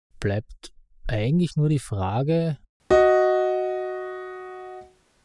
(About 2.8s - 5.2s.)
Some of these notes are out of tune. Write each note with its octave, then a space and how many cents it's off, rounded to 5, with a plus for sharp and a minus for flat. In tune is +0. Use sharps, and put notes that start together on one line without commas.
F#4 +0 D#5 +0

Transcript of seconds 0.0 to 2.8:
Bleibt eigentlich nur die Frage